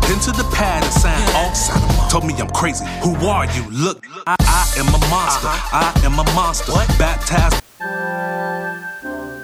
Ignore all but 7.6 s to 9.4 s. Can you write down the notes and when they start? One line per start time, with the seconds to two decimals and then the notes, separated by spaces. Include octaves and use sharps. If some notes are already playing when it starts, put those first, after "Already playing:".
7.81 F3 G3 A5 G6
9.01 D2 C3